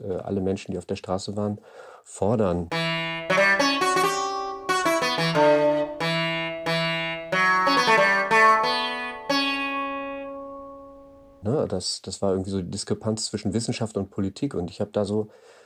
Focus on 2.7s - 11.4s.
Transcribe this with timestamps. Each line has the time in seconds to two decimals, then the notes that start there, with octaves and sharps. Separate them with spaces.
2.72 E3
3.30 F#3
3.37 G3
3.59 C#4
3.81 F#4
3.96 F#4
4.03 G4
4.69 F#4
4.85 E4
5.02 B3
5.18 E3
5.35 D3
6.00 E3
6.66 E3
7.32 F#3
7.67 C#4
7.77 B3
7.87 A3
7.98 G3
8.31 A3
8.63 B3
9.29 C#4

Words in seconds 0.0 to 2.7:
äh, alle Menschen, die auf der Straße waren, fordern.